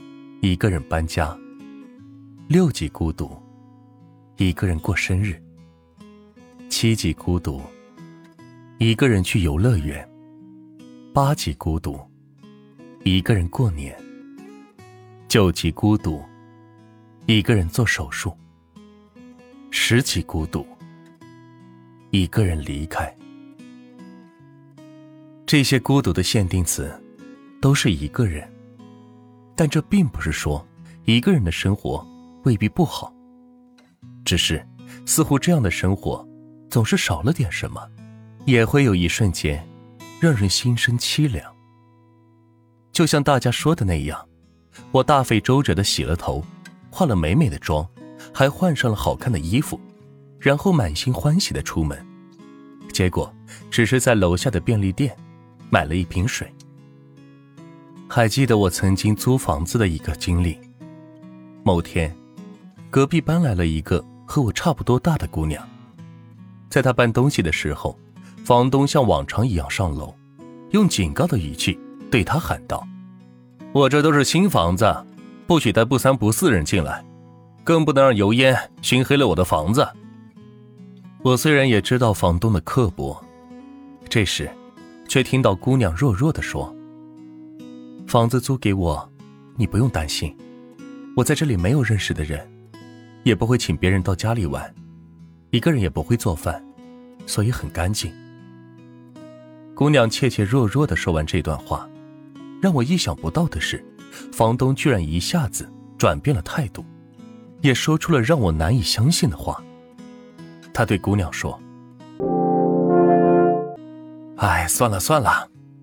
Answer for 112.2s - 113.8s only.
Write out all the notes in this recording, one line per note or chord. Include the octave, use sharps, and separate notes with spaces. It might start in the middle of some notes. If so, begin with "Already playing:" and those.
Already playing: D3 F3 C4 G4
F4